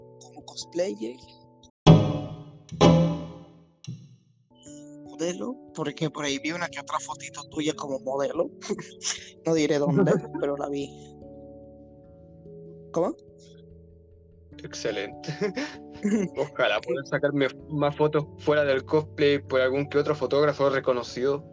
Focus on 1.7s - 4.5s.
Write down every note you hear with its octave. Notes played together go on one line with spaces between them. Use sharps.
G#2 D3 C4 D4 D#4 F#4
E2 E3 F3 C4 D4 E4